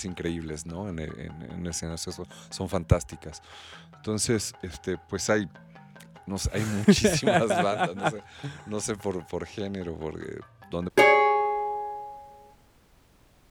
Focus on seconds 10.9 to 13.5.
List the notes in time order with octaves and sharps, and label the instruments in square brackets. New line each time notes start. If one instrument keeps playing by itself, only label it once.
[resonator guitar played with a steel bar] G#4 C#5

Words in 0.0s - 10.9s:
increíbles, ¿no? En, en, en son fantásticas. Entonces, este, pues hay. No sé, hay muchísimas bandas, no sé, no sé por, por género, por eh, dónde